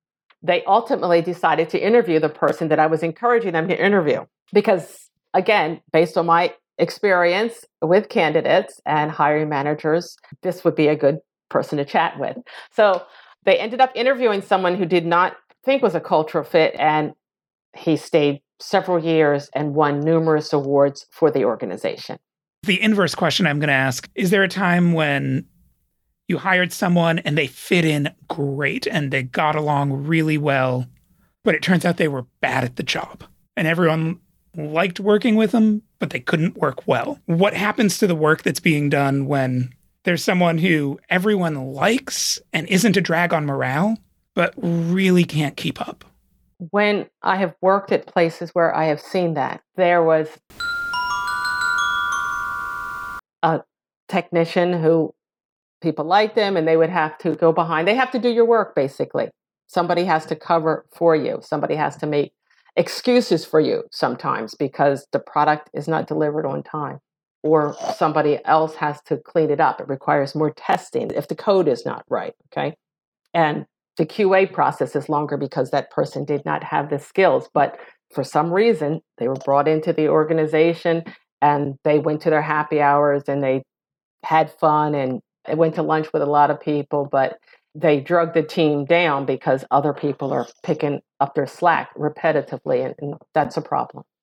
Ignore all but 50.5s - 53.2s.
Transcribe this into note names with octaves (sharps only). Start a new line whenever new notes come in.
F6
B5
D6
F#6
F#6
F6
D6
C#6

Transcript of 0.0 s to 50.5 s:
they ultimately decided to interview the person that I was encouraging them to interview. Because, again, based on my experience with candidates and hiring managers, this would be a good person to chat with. So they ended up interviewing someone who did not think was a cultural fit, and he stayed several years and won numerous awards for the organization. The inverse question I'm going to ask is there a time when you hired someone and they fit in great and they got along really well, but it turns out they were bad at the job and everyone liked working with them, but they couldn't work well. What happens to the work that's being done when there's someone who everyone likes and isn't a drag on morale, but really can't keep up? When I have worked at places where I have seen that, there was